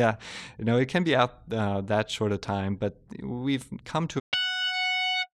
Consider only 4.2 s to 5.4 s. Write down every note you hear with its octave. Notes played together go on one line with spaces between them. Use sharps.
F#5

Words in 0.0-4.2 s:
Yeah, you know, it can be out uh, that short a time, but we've come to